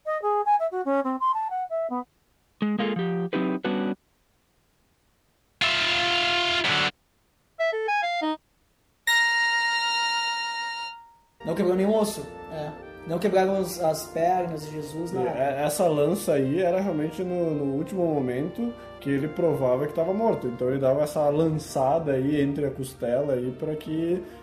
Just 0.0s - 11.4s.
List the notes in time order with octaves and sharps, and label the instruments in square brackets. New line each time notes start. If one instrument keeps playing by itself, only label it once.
[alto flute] D#5
G#4
G#5
E5
F#4
C#4
C4
C6
A5
F#5
E5
B3
[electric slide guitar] G#3
G#3 A#3 F4 G#4 A4
F3 G4
F#3 C4 D#4 E4 G4 B4
G3 B3 C#4 D4 F#4 B4
[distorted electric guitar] F4 E5
F#2 D3
[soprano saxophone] E5
A4
G#5
F5
D#4
[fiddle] A#5 F6 [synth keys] A#6